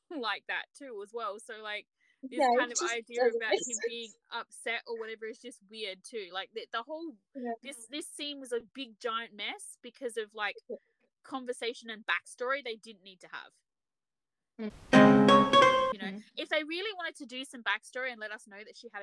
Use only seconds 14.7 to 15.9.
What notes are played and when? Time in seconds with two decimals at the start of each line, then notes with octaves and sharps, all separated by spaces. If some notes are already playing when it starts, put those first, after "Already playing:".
14.93 C#3 F3 G#3 C4 D#5
15.28 C#5
15.53 C#5
15.62 C5